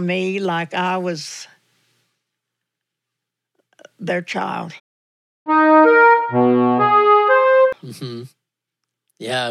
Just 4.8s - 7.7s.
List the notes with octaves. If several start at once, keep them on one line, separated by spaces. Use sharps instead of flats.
D#4
A#4
B2
G#4
C5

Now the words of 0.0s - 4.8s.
me like I was their child.